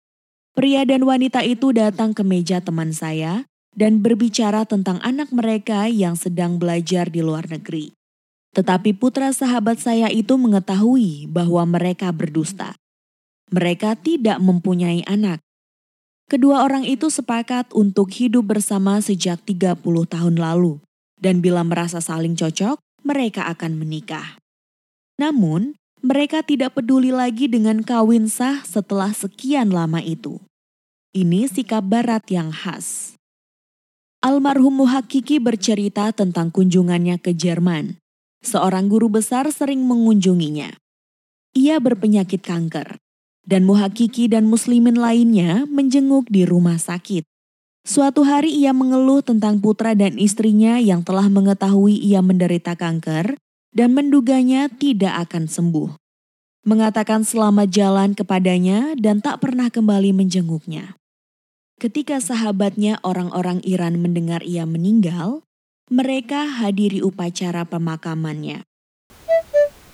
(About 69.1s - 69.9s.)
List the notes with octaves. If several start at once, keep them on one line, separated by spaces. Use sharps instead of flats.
E5
D5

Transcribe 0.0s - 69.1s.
Pria dan wanita itu datang ke meja teman saya dan berbicara tentang anak mereka yang sedang belajar di luar negeri. Tetapi putra sahabat saya itu mengetahui bahwa mereka berdusta. Mereka tidak mempunyai anak. Kedua orang itu sepakat untuk hidup bersama sejak 30 tahun lalu. Dan bila merasa saling cocok, mereka akan menikah. Namun, mereka tidak peduli lagi dengan kawin sah setelah sekian lama itu. Ini sikap barat yang khas. Almarhum Muhakiki bercerita tentang kunjungannya ke Jerman seorang guru besar sering mengunjunginya. Ia berpenyakit kanker, dan muhakiki dan muslimin lainnya menjenguk di rumah sakit. Suatu hari ia mengeluh tentang putra dan istrinya yang telah mengetahui ia menderita kanker dan menduganya tidak akan sembuh. Mengatakan selamat jalan kepadanya dan tak pernah kembali menjenguknya. Ketika sahabatnya orang-orang Iran mendengar ia meninggal, mereka hadiri upacara pemakamannya.